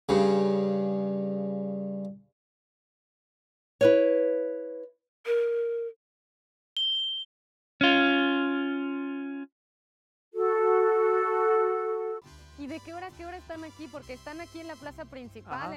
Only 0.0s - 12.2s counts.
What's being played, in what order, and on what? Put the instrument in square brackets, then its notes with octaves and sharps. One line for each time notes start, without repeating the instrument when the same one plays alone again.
[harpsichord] G2 C#3
[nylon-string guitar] E4 B4 C#5
[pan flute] A#4
[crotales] G7
[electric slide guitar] C#4 F4
[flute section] F#4 A4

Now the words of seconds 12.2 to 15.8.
¿Y de qué hora a qué hora están aquí? Porque están aquí en la plaza principal, Ajá.